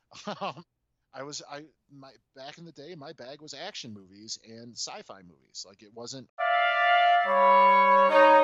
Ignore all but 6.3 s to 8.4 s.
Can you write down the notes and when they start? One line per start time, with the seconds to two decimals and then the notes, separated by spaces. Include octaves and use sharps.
6.40 D5 E5 F5
7.26 G3 C#5 B5
8.09 D#4 C#5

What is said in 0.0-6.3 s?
um, I was I my back in the day, my bag was action movies and sci-fi movies. Like it wasn't.